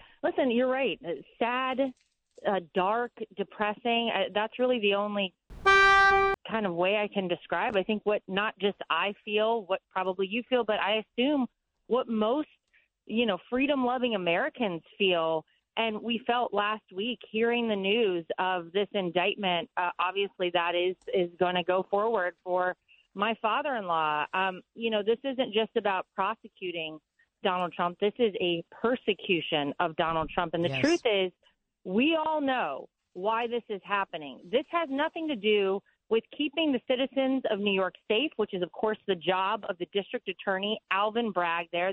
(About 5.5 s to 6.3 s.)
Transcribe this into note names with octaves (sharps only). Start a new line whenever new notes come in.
G4 G5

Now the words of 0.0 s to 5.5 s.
listen, you're right. Sad, uh, dark, depressing. Uh, that's really the only